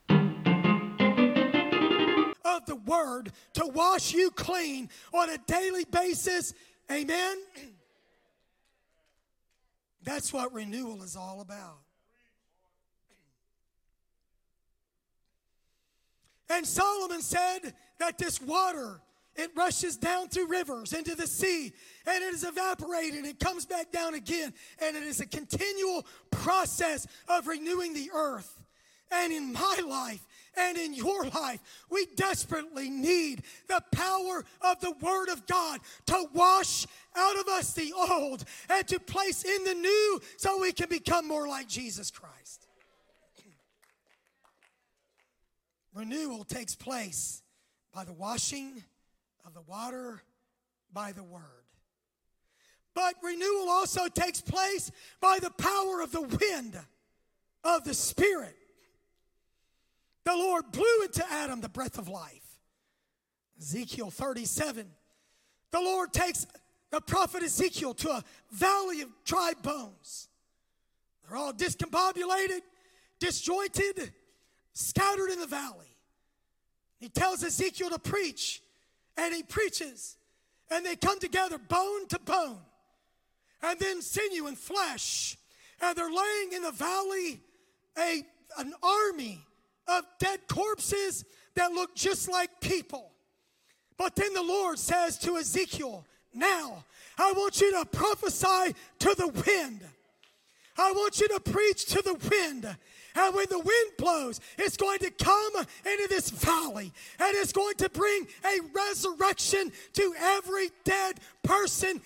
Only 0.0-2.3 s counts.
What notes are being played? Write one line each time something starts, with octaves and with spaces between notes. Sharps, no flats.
D#3 G3
D3 F3
F3 G#3
G#3 C4
B3 D4
C4 D#4
D4 F4
F4 G#4
D#4 G4
F4 G#4
D#4 G4
F4 G#4
D#4 G4